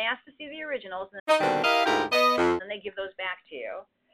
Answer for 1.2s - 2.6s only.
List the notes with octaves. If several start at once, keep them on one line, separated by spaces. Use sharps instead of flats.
D#4
B2 D3 D#3 G3 B3 C4
E4 G4 A#4 D#5 F5
D2 G#2 E4 F4 G4 A#4
B3 D#5
F2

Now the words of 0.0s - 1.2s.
ask to see the originals, and